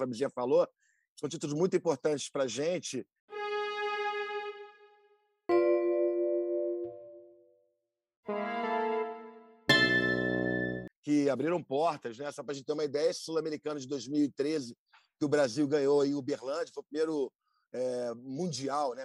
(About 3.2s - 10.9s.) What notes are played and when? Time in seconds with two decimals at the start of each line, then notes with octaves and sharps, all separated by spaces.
3.34 G#4
5.49 F4 B4 D5
8.28 G#3 A#3 E4 F5
8.63 A4
9.69 B1 E5 C6 A6